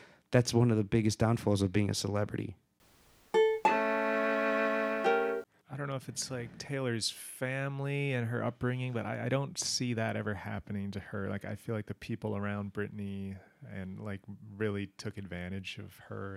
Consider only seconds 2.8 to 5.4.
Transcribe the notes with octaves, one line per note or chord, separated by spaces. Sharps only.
A4
A3 C#4 A5
G4 A#4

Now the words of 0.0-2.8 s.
that's one of the biggest downfalls of being a celebrity